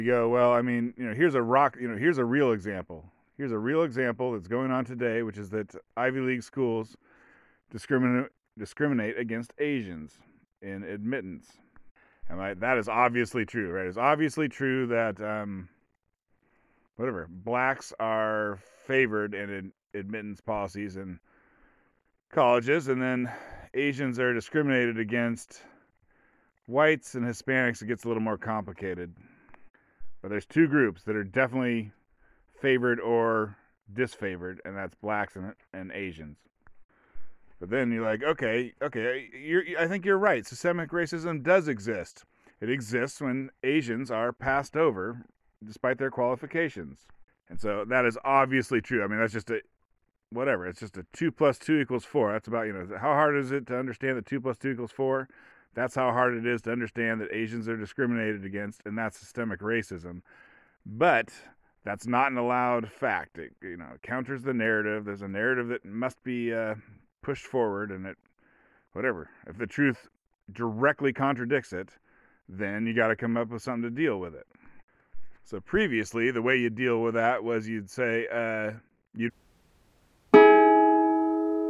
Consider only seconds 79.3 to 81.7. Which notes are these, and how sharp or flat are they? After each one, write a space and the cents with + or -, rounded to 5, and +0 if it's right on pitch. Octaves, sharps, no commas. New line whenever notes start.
E4 -35 G#4 +20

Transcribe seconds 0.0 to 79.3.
go, well, I mean, you know, here's a rock, you know, here's a real example. Here's a real example that's going on today, which is that Ivy League schools discriminate discriminate against Asians in admittance. And like, that is obviously true, right? It's obviously true that um, whatever blacks are favored in admittance policies in colleges, and then Asians are discriminated against. Whites and Hispanics, it gets a little more complicated. But there's two groups that are definitely favored or disfavored, and that's blacks and, and Asians. But then you're like, okay, okay, you're, I think you're right. Systemic racism does exist. It exists when Asians are passed over despite their qualifications. And so that is obviously true. I mean, that's just a whatever. It's just a two plus two equals four. That's about you know how hard is it to understand that two plus two equals four? That's how hard it is to understand that Asians are discriminated against, and that's systemic racism. But that's not an allowed fact. It you know counters the narrative. There's a narrative that must be uh, pushed forward, and it whatever. If the truth directly contradicts it, then you got to come up with something to deal with it. So previously, the way you deal with that was you'd say, uh, you'd